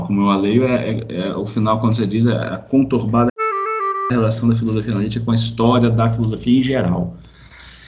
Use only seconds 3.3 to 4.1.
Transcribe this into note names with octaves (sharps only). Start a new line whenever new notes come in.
A4
G4
A4
G4
G4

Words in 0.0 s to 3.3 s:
como eu a leio, é, é, é, o final, quando você diz, é a conturbada